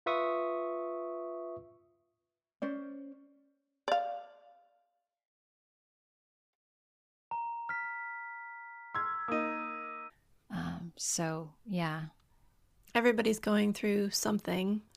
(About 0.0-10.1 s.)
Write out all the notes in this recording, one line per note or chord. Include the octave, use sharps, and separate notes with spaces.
F4 B4 E5 C#6 D#6
C#4 C5 D5
D5 F5
A#5
F6 B6
C6 E6 F6 G#6
A#3 D#4 D#6 D#7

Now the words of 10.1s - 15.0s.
um, so, yeah. Everybody's going through something.